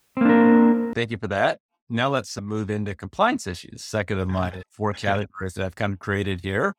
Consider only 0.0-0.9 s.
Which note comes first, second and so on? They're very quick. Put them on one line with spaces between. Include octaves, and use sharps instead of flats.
C4 A#3 D4 A#4